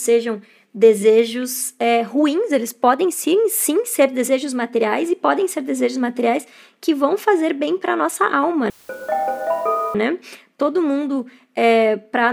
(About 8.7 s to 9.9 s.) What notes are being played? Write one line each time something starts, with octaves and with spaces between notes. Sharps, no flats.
C5
D#5 G5
C5
E5 B5
A4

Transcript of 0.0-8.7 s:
sejam desejos é, ruins, eles podem sim, sim ser desejos materiais e podem ser desejos materiais que vão fazer bem para nossa alma,